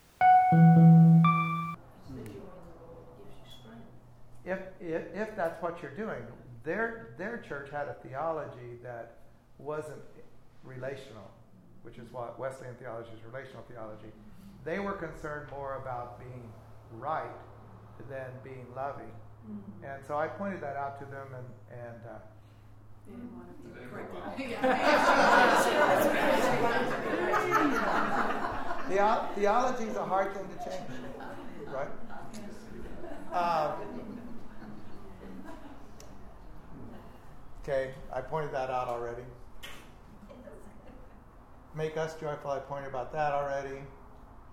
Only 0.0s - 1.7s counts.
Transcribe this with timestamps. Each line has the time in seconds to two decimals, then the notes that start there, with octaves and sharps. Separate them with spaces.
0.21 F#5
0.52 E3
0.77 E3
1.24 D6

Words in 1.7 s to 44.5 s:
It's the joy in the Lord gives you strength. If, if, if that's what you're doing, their, their church had a theology that wasn't relational, which is what Wesleyan theology is relational theology. They were concerned more about being right than being loving. And so I pointed that out to them, and, and uh, Theology is a hard thing to change, right? Um, okay, I pointed that out already. Make us joyful, I pointed about that already.